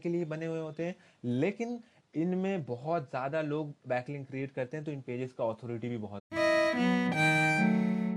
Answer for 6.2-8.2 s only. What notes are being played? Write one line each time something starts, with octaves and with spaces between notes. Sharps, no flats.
E4 D#5
F#3 B3
D#3 G5
F#3 A3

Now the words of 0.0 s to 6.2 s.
के लिए बने हुए होते हैं, लेकिन इनमें बहुत ज़्यादा लोग बैकलिंक क्रिएट करते हैं तो इन पेजेस का ऑथोरिटी भी बहुत